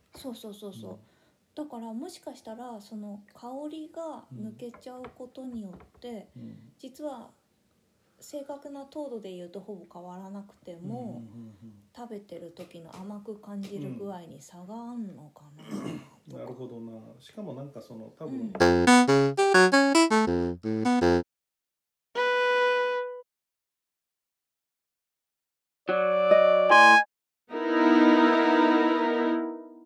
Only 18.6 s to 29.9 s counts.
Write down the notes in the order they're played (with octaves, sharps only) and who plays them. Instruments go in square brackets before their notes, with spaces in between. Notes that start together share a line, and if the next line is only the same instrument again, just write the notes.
[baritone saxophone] F2
B3
C#3
G4
F#3
C#4
E4
A3
F2
A2
B3
F2
[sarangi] B4
[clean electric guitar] F#3 [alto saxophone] D5
[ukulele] D#5
[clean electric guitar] A2 C6 [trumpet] G#5
[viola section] B3 D#4 E4 A#4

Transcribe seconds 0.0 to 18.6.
そうそうそうそう、うん。だからもしかしたらその香りが抜けちゃうことによって、うん。実は正確な糖度で言うとほぼ変わらなくても、うんうんうん食べてる時の甘く感じる具合に差があんのかな。とか、なるほどな。しかもなんかその多分うん。